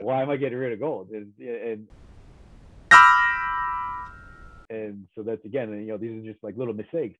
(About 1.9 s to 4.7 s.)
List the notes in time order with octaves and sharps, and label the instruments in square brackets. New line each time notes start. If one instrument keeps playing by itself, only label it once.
[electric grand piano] B5 D6 E6 F6 G6 A#6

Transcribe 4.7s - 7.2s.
and so that's again you know these are just like little mistakes